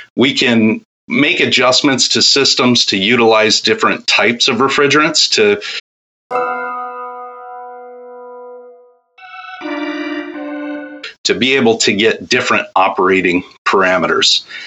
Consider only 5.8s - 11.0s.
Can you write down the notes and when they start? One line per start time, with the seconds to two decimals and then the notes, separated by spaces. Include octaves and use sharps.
6.31 B3 F5 F#5 E6
9.18 F#5 E6
9.61 D4 D#4 F4 A#5 B5 D6
10.34 D4 C5 F#5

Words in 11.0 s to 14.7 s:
to be able to get different operating parameters.